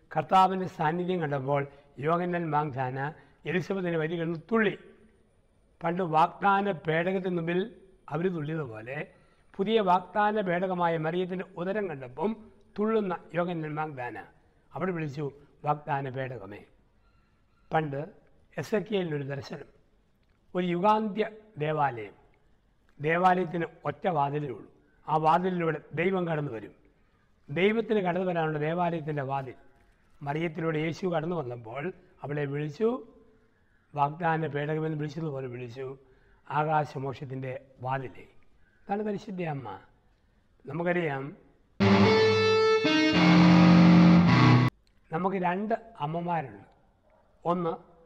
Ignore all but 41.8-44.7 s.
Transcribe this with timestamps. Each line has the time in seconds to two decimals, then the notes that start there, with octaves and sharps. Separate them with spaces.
41.81 G#2 G3
42.05 A4
42.85 D#4
43.14 F2 D#4
44.28 B2 D#3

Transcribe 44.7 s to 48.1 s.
നമുക്ക് രണ്ട് അമ്മമാരുണ്ട്. ഒന്ന്